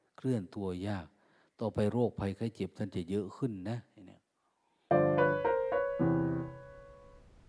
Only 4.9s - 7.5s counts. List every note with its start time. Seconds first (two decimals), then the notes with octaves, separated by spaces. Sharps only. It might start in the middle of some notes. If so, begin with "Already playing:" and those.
4.91 G2 D3 F3 C5 D5
5.17 B4 C#5
5.45 A#4 C5
5.72 B4 C#5
5.99 E2 C3 E3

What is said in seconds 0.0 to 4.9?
เคลื่อนตัวยากต่อไปโรคภัยไข้เจ็บท่านจะเยอะขึ้นนะเนี่ย